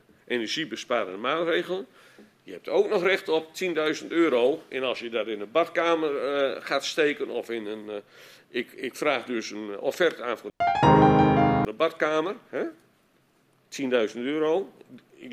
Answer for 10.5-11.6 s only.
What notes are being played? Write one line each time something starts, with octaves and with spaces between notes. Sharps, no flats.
F5
G5
G#5
F1 D#2 D#3 G#3 C4 A#5
G5
G5
F5